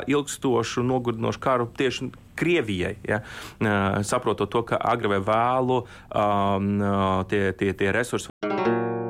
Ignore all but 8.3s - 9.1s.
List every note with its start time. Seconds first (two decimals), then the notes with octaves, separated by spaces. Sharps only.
8.43 G#2
8.50 G3
8.58 F#3
8.65 A#2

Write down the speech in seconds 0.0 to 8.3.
ilgstošu, nogurdinošu karu tieši Krievijai. Ja? Saprotot to, ka agri vai vēlu um, tie, tie, tie resursi